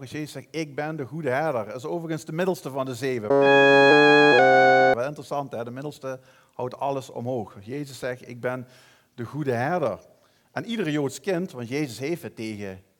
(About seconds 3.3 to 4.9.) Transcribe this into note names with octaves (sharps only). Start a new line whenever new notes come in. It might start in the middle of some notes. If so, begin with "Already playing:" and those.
Already playing: C#3
G#5
D3
B2
C3 F#5